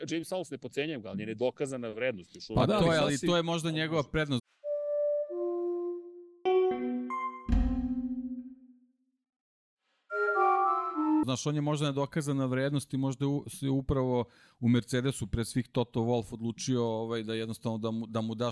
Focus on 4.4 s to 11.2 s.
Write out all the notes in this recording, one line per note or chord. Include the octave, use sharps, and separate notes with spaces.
D5
F4
F#4
B3
C6
B3 C4
G#4 D#5 F6
F#4 G5 D6
F4 E6
D#4 A5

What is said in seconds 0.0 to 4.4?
James Owens ne pocenjam ga, ali je nedokazana vrednost. Još Pa da, to je, ali to je možda njegova prednost.